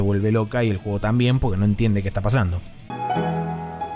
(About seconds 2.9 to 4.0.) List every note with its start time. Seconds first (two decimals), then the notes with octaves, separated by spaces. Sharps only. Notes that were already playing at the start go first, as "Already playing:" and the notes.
Already playing: B2 G#3 G#5
3.10 F#5
3.15 E2 E3 G#3 G#5
3.81 G#5